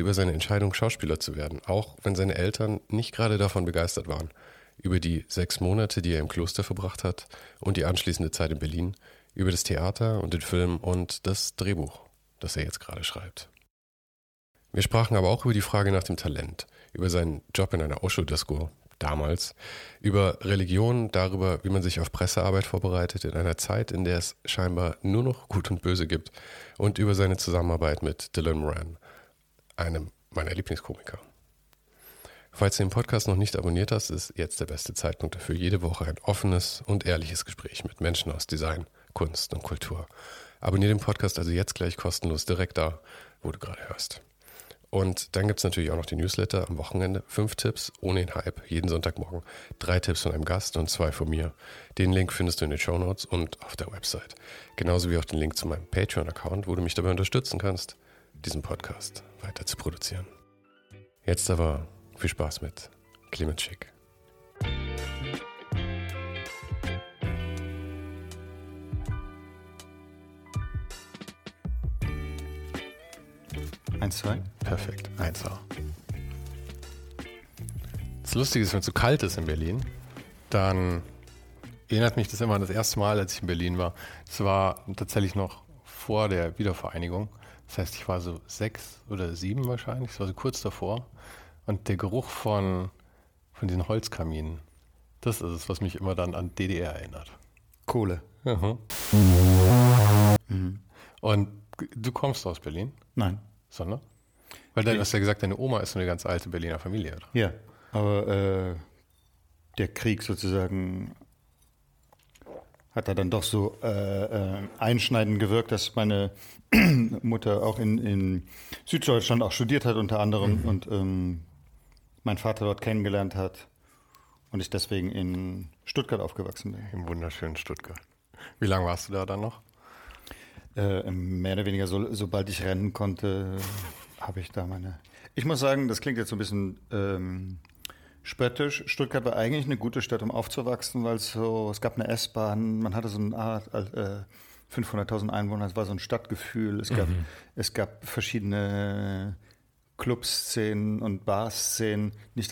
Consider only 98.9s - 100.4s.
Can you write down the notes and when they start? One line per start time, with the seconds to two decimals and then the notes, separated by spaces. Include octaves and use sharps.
99.13 G#2
99.22 F#2
99.32 F2
99.40 F#2
99.70 B2
99.99 G#2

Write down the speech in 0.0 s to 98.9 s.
über seine Entscheidung, Schauspieler zu werden, auch wenn seine Eltern nicht gerade davon begeistert waren. Über die sechs Monate, die er im Kloster verbracht hat und die anschließende Zeit in Berlin, über das Theater und den Film und das Drehbuch, das er jetzt gerade schreibt. Wir sprachen aber auch über die Frage nach dem Talent, über seinen Job in einer Osho-Disco, damals, über Religion, darüber, wie man sich auf Pressearbeit vorbereitet in einer Zeit, in der es scheinbar nur noch Gut und Böse gibt und über seine Zusammenarbeit mit Dylan Moran, einem meiner Lieblingskomiker. Falls du den Podcast noch nicht abonniert hast, ist jetzt der beste Zeitpunkt dafür, jede Woche ein offenes und ehrliches Gespräch mit Menschen aus Design, Kunst und Kultur. Abonniere den Podcast also jetzt gleich kostenlos direkt da, wo du gerade hörst. Und dann gibt es natürlich auch noch die Newsletter am Wochenende. Fünf Tipps ohne den Hype, jeden Sonntagmorgen. Drei Tipps von einem Gast und zwei von mir. Den Link findest du in den Show Notes und auf der Website. Genauso wie auch den Link zu meinem Patreon-Account, wo du mich dabei unterstützen kannst, diesen Podcast weiter zu produzieren. Jetzt aber viel Spaß mit Clemens Schick. Eins, zwei. Perfekt. Eins auch. Das Lustige ist, wenn es so kalt ist in Berlin, dann erinnert mich das immer an das erste Mal, als ich in Berlin war. Es war tatsächlich noch vor der Wiedervereinigung. Das heißt, ich war so sechs oder sieben wahrscheinlich. Es war so kurz davor. Und der Geruch von, von den Holzkaminen, das ist es, was mich immer dann an DDR erinnert. Kohle. Mhm.